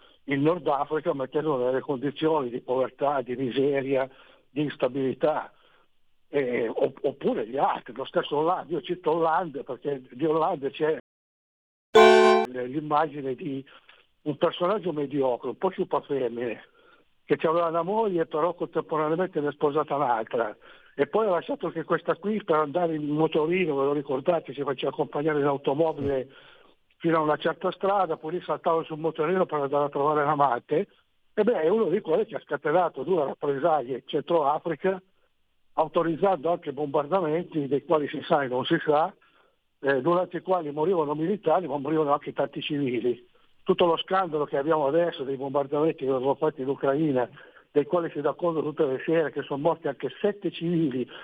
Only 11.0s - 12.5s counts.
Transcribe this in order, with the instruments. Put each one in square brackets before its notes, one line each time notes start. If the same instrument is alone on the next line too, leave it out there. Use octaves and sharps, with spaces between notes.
[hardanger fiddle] A3 G5 [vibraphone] F#4 [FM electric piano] A4 F5 C6